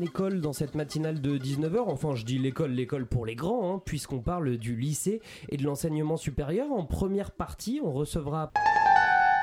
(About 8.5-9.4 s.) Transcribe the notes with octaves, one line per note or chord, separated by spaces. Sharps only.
G#5
A5
G#5
G5
F#5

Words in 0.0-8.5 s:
l'école dans cette matinale de 19h, enfin je dis l'école, l'école pour les grands, hein, puisqu'on parle du lycée et de l'enseignement supérieur. En première partie, on recevra